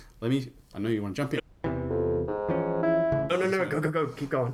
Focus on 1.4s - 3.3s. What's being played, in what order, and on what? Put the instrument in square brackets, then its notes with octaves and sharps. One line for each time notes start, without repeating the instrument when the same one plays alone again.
[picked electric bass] E2 C3 E3
[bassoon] F2
G#2
[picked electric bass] E3 F3 C#4
[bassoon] E4
[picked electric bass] A1 C#3